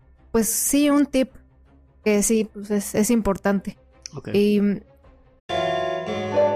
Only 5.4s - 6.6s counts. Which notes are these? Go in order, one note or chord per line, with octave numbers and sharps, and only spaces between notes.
E3 F#3 F4
G#2 F#3
D4 B4 D5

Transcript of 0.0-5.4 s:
pues sí, un tip que sí, pues es, es importante. Y